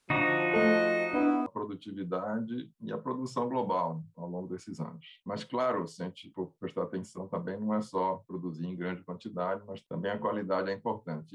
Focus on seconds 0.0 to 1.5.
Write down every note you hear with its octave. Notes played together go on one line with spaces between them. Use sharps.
D3 F3 D4 D#4 F#4 A#5
A3 A4 D#5
B3 D4 E4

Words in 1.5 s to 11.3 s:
produtividade e a produção global ao longo desses anos. Mas, claro, se a gente for prestar atenção também, não é só produzir em grande quantidade, mas também a qualidade é importante.